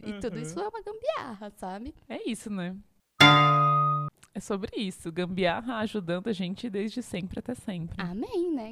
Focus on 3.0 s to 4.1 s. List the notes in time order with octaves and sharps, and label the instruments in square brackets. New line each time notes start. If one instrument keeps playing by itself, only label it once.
[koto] D3 F5 [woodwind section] D#6